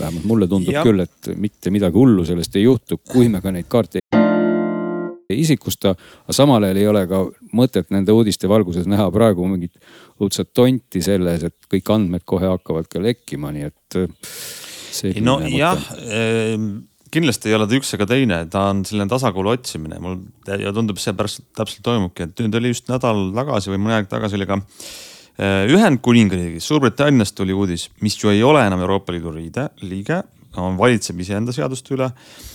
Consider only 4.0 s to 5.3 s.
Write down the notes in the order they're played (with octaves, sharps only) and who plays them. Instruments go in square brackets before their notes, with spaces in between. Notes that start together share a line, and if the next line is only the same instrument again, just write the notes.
[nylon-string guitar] F3 A3 D4 D#4 F4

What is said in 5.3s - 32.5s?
ei isikusta. aga samal ajal ei ole ka mõtet nende uudiste valguses näha praegu mingit õudset tonti selles, et kõik andmed kohe hakkavad ka lekkima, nii et nojah, ehm, kindlasti ei ole ta üks ega teine, ta on selline tasakaalu otsimine, mul ja tundub, seepärast täpselt toimubki, et nüüd oli just nädal tagasi või mõni aeg tagasi oli ka eh, Ühendkuningriigis, Suurbritanniast tuli uudis, mis ju ei ole enam Euroopa Liidu liide, liige, valitseb iseenda seaduste üle.